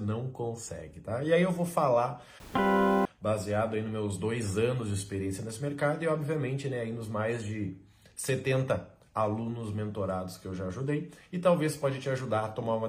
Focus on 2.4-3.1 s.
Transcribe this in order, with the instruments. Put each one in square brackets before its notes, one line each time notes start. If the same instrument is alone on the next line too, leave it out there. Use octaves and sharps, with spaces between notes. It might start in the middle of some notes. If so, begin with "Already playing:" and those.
[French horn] G3 [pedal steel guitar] C4 F4 B4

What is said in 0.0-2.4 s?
não consegue, tá? E aí eu vou falar